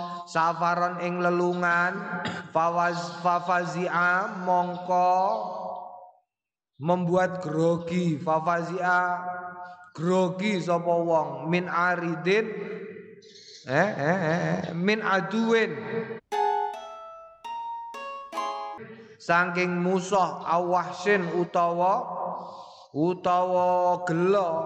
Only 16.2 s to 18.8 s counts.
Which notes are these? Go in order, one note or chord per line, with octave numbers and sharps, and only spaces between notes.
G#4 F#5 A5
E5
A#5
C#5
E4 G#4 C#5 C6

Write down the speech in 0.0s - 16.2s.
safaron ing lelungan fawaz fafazia mongko membuat grogi fafazia grogi sapa wong min aridin eh, eh, eh, eh min aduin